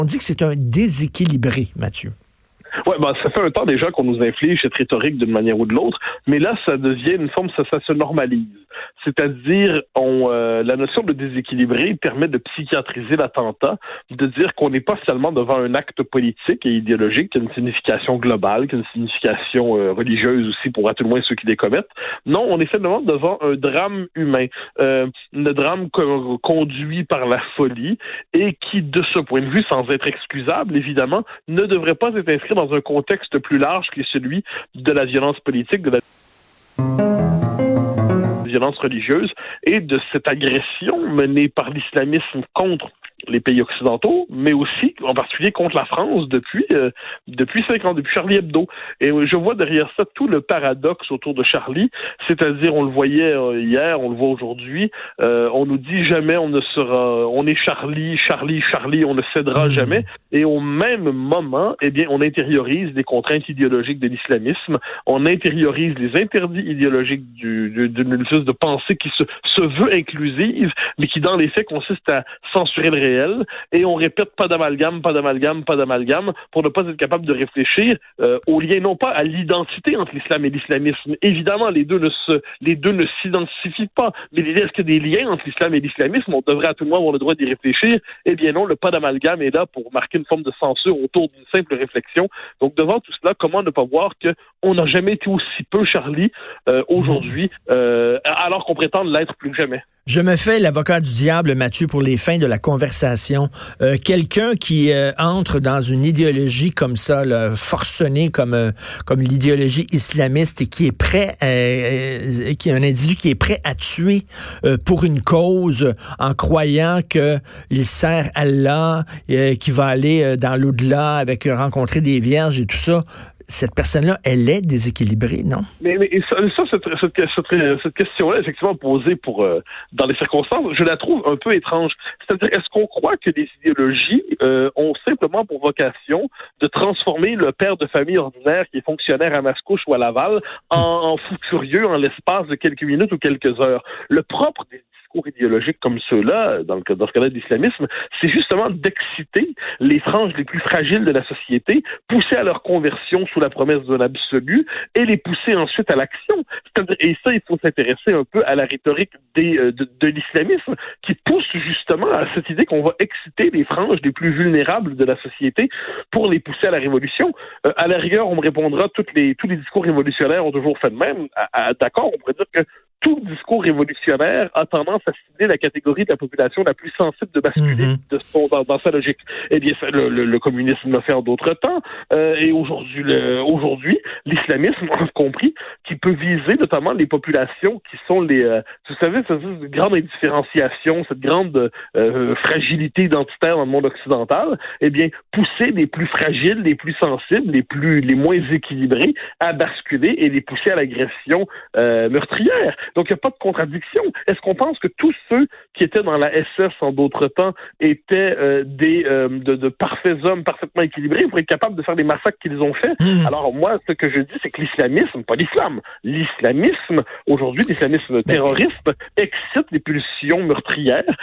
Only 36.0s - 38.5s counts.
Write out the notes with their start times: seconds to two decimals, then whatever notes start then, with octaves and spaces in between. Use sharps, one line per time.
36.79 C3
36.99 G#3
37.19 E2
37.42 A#2
37.59 C4
37.76 A#2
37.98 A2
38.09 F#3
38.24 A#2